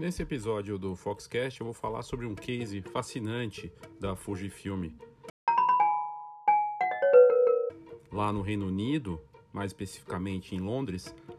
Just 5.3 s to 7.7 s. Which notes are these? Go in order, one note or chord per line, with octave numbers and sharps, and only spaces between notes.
A#5
B5
B5
G#5
G#5
F#5
D#5
C#5
B4
A#4
A#4